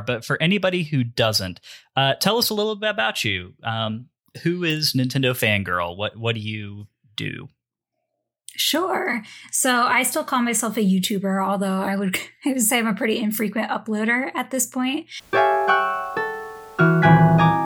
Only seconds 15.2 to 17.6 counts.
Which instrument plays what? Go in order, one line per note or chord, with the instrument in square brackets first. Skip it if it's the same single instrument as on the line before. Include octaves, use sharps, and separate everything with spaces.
[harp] G4 A4 C#5 E5 F5 G#5
F#5 G5 C#6 E6 F#6
A4
E3 F#4 F6
D#1 E3 C4 G#5 F#6 B6
D#5 G#5 A#5 D6